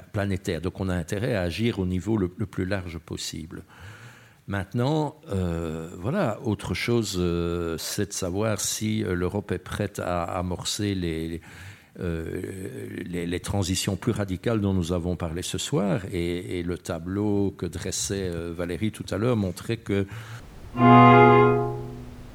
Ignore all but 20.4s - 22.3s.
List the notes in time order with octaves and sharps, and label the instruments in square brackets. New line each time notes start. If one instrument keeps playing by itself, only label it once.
[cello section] B2 B3 F4 G#4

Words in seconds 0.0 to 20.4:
planétaire. Donc on a intérêt à agir au niveau le plus large possible. Maintenant, euh, voilà, autre chose, euh, c'est de savoir si euh, l'Europe est prête à amorcer les, les, transitions plus radicales dont nous avons parlé ce soir. Et le tableau que dressait Valérie tout à l'heure montrait que